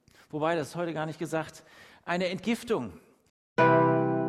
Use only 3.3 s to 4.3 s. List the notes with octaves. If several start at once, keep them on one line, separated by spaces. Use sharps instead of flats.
C3 E3 G3 C4 G4 B4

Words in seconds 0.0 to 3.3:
Wobei, das ist heute gar nicht gesagt. Eine Entgiftung.